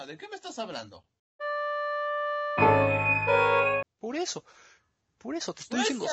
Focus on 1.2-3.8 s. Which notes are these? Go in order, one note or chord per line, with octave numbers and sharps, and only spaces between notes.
D5
G#1 C#4 A4 D#7
C4 G#4 A#4 B4 C#5 D#7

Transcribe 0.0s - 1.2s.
¿De qué me estás hablando?